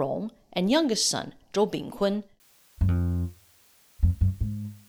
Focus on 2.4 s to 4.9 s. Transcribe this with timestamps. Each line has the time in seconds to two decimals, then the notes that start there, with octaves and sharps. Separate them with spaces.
2.81 F#2
2.88 F2
4.03 F2
4.21 F#2
4.41 G#2